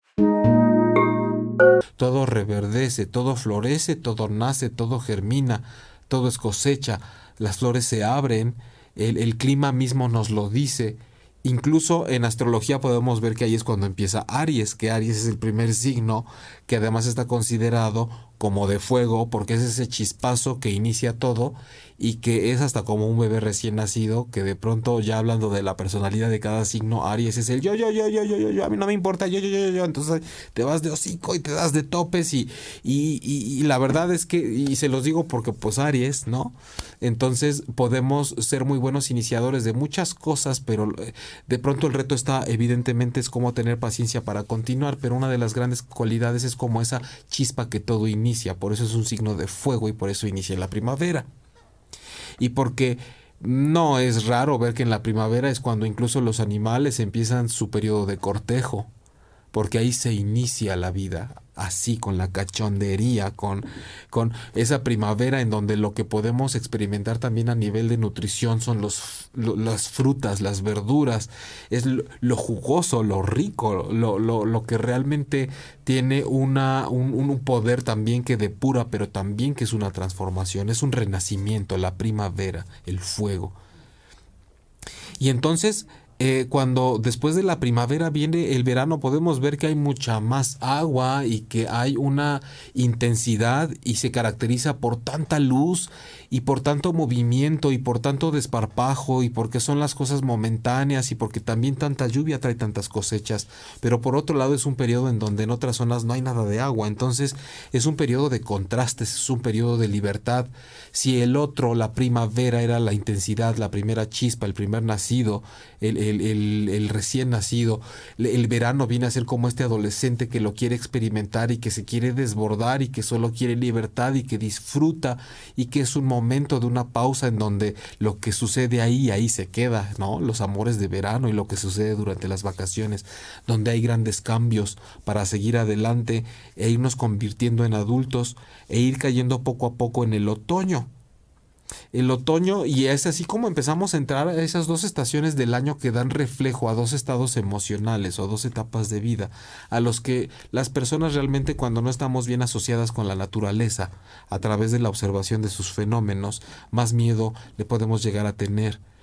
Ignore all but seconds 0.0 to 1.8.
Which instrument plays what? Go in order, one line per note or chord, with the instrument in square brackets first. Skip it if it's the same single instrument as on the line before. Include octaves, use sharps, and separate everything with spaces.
[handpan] G#3 [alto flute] D#4
[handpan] A#2
[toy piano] G4
[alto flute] F#4 [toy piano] C5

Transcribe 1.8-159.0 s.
todo reverdece, todo florece, todo nace, todo germina, todo es cosecha, las flores se abren, el, el clima mismo nos lo dice, Incluso en astrología podemos ver que ahí es cuando empieza Aries, que Aries es el primer signo que además está considerado como de fuego porque es ese chispazo que inicia todo y que es hasta como un bebé recién nacido que de pronto ya hablando de la personalidad de cada signo Aries es el yo yo yo yo yo yo yo a mí no me importa yo yo yo yo entonces te vas de hocico y te das de topes y y, la verdad es que y se los digo porque pues Aries no entonces podemos ser muy buenos iniciadores de muchas cosas pero eh, de pronto el reto está evidentemente es cómo tener paciencia para continuar pero una de las grandes cualidades es como esa chispa que todo inicia por eso es un signo de fuego y por eso inicia la primavera y porque no es raro ver que en la primavera es cuando incluso los animales empiezan su periodo de cortejo. Porque ahí se inicia la vida, así con la cachondería, con, con esa primavera en donde lo que podemos experimentar también a nivel de nutrición son los, las frutas, las verduras, es lo, jugoso, lo rico, lo, lo, que realmente tiene una, un, un poder también que depura, pero también que es una transformación, es un renacimiento, la primavera, el fuego. Y entonces eh, cuando después de la primavera viene el verano podemos ver que hay mucha más agua y que hay una intensidad y se caracteriza por tanta luz y por tanto movimiento y por tanto desparpajo y porque son las cosas momentáneas y porque también tanta lluvia trae tantas cosechas. Pero por otro lado es un periodo en donde en otras zonas no hay nada de agua. Entonces es un periodo de contrastes, es un periodo de libertad. Si el otro, la primavera, era la intensidad, la primera chispa, el primer nacido, el el, recién nacido. El verano viene a ser como este adolescente que lo quiere experimentar y que se quiere desbordar y que solo quiere libertad y que disfruta y que es un momento de una pausa en donde lo que sucede ahí, ahí se queda, ¿no? Los amores de verano y lo que sucede durante las vacaciones, donde hay grandes cambios para seguir adelante e irnos convirtiendo en adultos e ir cayendo poco a poco en el otoño el otoño y es así como empezamos a entrar a esas dos estaciones del año que dan reflejo a dos estados emocionales o dos etapas de vida a los que las personas realmente cuando no estamos bien asociadas con la naturaleza a través de la observación de sus fenómenos más miedo le podemos llegar a tener.